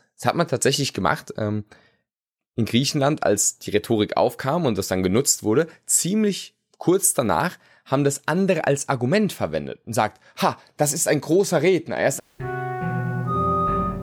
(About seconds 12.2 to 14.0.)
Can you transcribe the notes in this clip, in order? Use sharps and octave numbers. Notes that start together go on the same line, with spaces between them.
C3 F#4
B2 E3 F3
F2 G3 D#6
F#1 A2 F#3